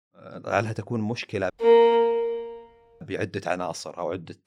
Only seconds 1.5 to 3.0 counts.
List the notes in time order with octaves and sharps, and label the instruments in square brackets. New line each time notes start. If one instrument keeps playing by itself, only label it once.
[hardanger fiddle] A#3